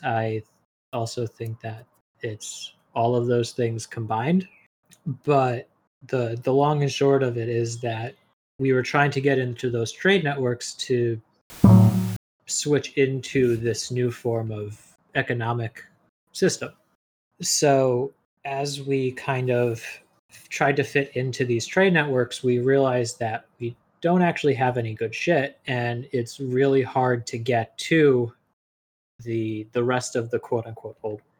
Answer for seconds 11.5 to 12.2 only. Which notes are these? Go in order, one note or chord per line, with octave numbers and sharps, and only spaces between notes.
A2 F#3 G3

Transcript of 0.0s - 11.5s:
I also think that it's all of those things combined. But the the long and short of it is that we were trying to get into those trade networks to